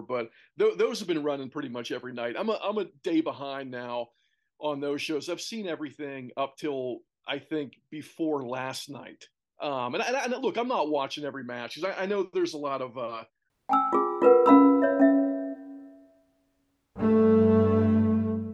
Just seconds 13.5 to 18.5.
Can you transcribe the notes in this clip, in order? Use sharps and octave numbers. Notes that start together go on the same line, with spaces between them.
G5 G#5 E6
F4 G#4
F4 A#4 B4 F#5
C#4 F5 B5 E6
C#5 E5
C#4 E5
G2 A3